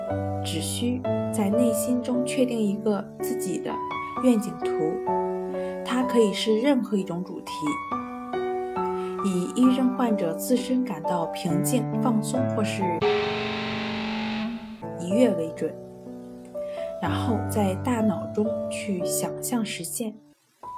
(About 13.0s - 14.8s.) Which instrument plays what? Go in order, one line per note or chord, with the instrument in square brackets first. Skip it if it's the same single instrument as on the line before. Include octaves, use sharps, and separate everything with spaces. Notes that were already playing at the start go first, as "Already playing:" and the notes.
[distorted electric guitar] A3 G4 [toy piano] G#4 F#5 A#5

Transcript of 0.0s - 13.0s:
只需在内心中确定一个自己的愿景图，它可以是任何一种主题，以抑郁症患者自身感到平静、放松或是